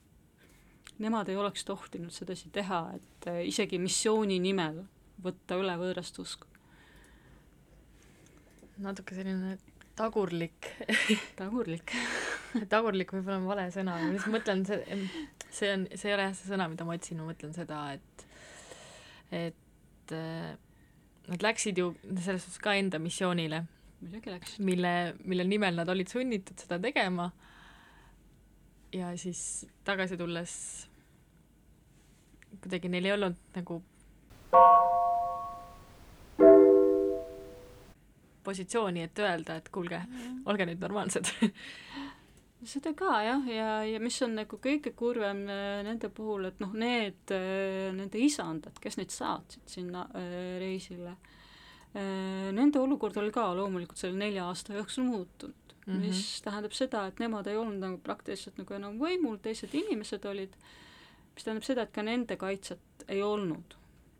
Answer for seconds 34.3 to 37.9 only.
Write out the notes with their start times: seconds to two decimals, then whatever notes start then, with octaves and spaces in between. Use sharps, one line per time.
34.53 C5 F5 A#5 C#6
36.39 D#4 G4 B4 E5